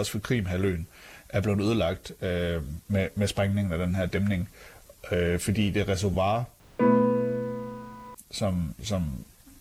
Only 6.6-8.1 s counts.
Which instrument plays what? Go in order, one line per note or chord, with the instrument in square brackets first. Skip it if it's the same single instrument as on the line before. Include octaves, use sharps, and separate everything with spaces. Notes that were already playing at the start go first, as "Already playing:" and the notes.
[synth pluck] B2 A3 E4 [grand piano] B3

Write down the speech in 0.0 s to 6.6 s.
også for Krimhaløen, er blevet ødelagt øh, med, med sprængningen af den her dæmning. Øh, fordi det reservoir,